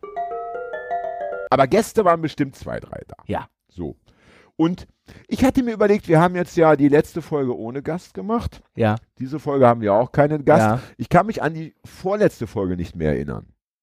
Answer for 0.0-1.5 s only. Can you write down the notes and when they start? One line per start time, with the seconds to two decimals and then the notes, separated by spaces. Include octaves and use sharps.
0.03 G#4
0.16 F5
0.31 A#4
0.54 B4
0.73 D#5
0.91 F5
1.04 E5
1.21 D5
1.32 B4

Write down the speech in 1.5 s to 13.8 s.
Aber Gäste waren bestimmt zwei, drei da. Ja. So. Und ich hatte mir überlegt, wir haben jetzt ja die letzte Folge ohne Gast gemacht. Ja. Diese Folge haben wir auch keinen Gast. Ja. Ich kann mich an die vorletzte Folge nicht mehr erinnern.